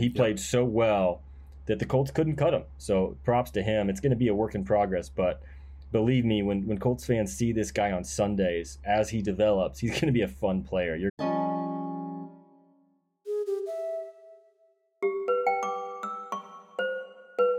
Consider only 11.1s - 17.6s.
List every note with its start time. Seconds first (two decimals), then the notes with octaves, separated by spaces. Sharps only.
11.19 F3 G3 C#4 D#5 G#5 A5
13.26 G#4
13.46 G4
13.67 E5
15.03 G4
15.28 B4
15.47 G5
15.63 D6
16.03 E6
16.32 C#6
16.79 C5
17.39 B4